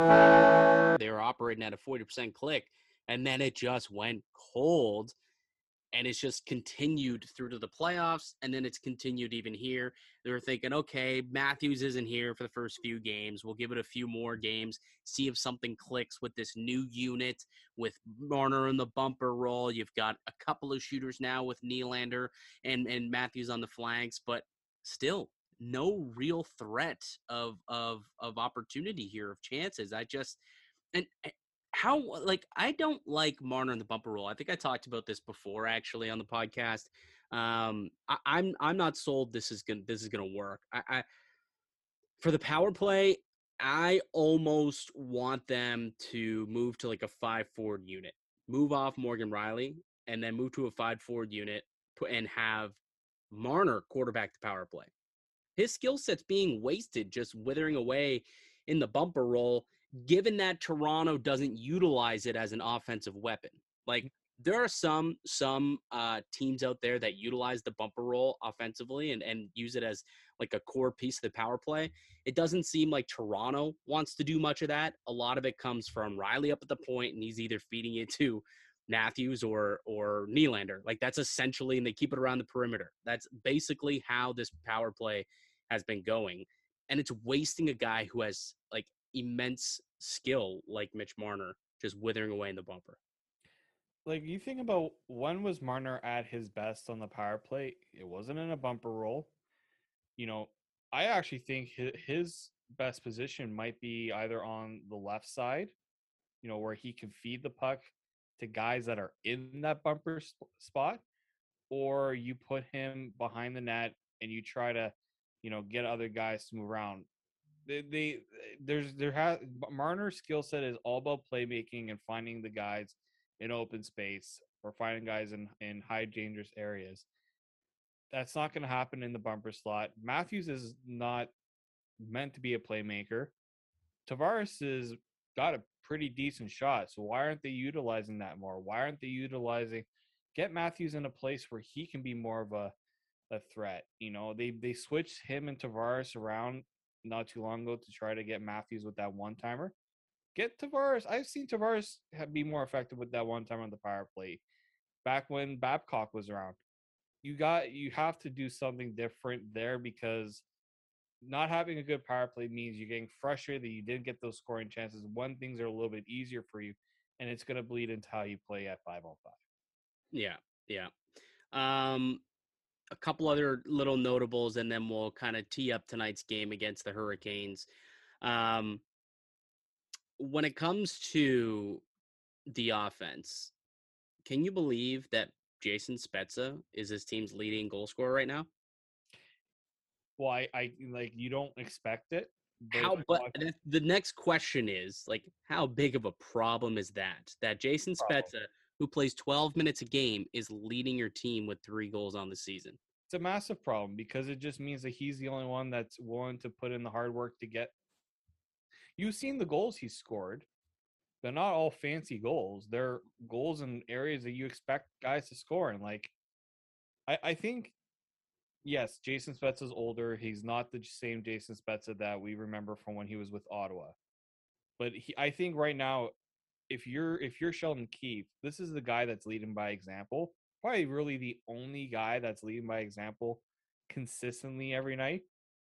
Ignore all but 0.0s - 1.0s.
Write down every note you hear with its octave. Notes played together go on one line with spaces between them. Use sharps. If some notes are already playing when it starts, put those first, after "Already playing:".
Already playing: E3
A3 C#4
E3